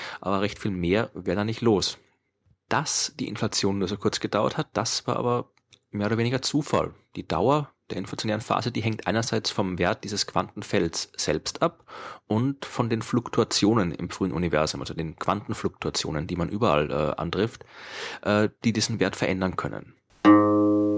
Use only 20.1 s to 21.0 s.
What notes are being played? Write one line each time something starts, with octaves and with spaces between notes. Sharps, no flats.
G#2